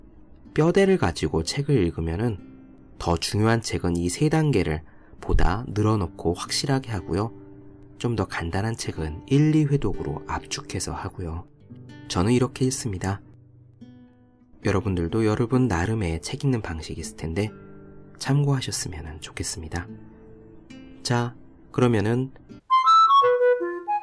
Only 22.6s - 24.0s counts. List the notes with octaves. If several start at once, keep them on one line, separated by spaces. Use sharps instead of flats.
C6
E6
C#6
B4
B4
F4
G#5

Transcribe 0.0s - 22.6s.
뼈대를 가지고 책을 읽으면은 더 중요한 책은 이 세 단계를 보다 늘어놓고 확실하게 하고요. 좀 더 간단한 책은 1, 2회독으로 압축해서 하고요. 저는 이렇게 읽습니다. 여러분들도 여러분 나름의 책 읽는 방식이 있을 텐데 참고하셨으면 좋겠습니다. 자, 그러면은